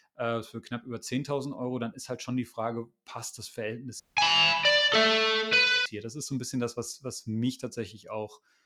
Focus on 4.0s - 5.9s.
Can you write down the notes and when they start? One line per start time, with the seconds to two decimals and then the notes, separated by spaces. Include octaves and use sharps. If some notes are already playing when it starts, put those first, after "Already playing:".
4.18 G#5 B5
4.65 D5
4.93 A4 E5
5.53 B4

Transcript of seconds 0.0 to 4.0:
äh, für knapp über 10.000 Euro, dann ist halt schon die Frage, passt das Verhältnis